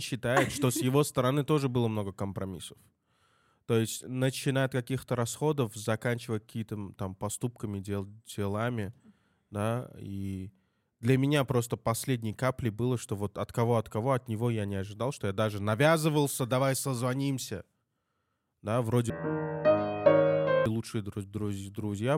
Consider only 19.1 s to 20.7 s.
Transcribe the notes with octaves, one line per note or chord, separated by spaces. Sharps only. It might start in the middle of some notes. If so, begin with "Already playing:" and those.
Already playing: E2 D#3
D#3
G#2 D#5
D#3 C#5
C5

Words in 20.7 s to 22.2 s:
лучшие друз- друзья